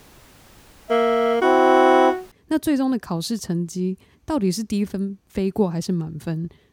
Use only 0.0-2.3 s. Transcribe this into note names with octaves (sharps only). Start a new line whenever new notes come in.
A#3 E5
C4 E4 F#4